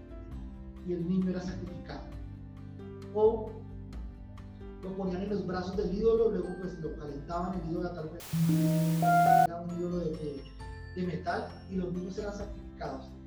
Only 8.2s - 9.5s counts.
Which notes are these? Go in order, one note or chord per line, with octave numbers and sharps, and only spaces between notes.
E3
D#4
F5
F#5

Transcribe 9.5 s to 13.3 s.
era un ídolo de, de, metal y los niños eran sacrificados.